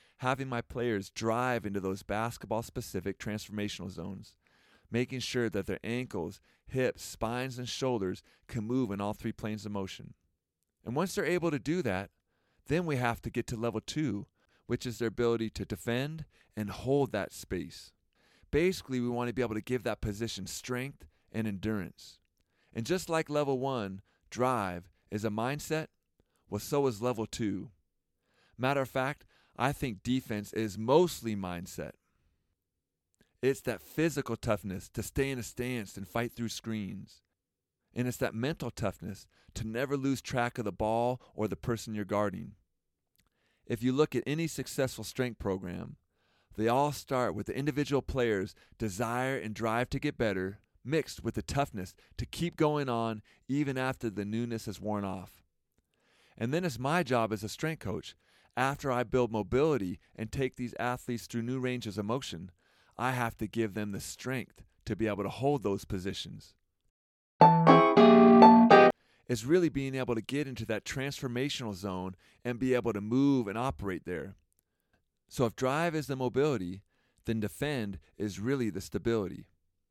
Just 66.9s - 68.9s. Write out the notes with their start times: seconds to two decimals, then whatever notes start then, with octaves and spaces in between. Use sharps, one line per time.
67.41 E3 A5
67.67 C4 E4 G#4 C#6
67.97 F3 A#3 G4 G#4 E5
68.42 A5
68.71 F3 G#3 B3 G4 G#4 D#5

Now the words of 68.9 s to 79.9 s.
It's really being able to get into that transformational zone and be able to move and operate there. So, if drive is the mobility, then defend is really the stability.